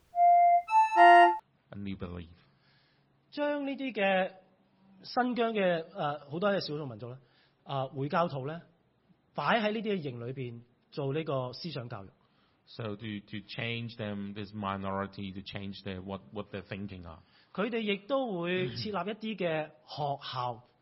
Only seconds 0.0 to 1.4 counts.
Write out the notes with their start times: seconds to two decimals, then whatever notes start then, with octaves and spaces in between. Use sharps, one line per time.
0.14 F5
0.68 A5 E6
0.96 F4 A#5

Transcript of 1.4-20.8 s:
a new belief. 將呢啲嘅新疆嘅誒好多嘅少數民族咧，啊，回教徒咧，擺喺呢啲嘅營裏邊做呢個思想教育。So to to change them, this minority to change their what what they're thinking are。佢哋亦都會設立一啲嘅學校，